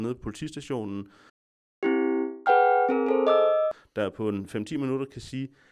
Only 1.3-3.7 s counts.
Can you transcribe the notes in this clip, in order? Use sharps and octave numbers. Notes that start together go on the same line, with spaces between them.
C4 E4 G4
G#4 B4 F#5 G5 F6
C4 G#4 A#4
G#4 A4 C5
D#5 D6 E6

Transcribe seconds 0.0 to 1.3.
nede på politistationen,